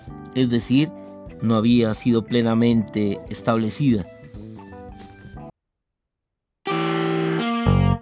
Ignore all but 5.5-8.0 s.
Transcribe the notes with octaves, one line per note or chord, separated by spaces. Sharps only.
E3 G4
A#3
F#1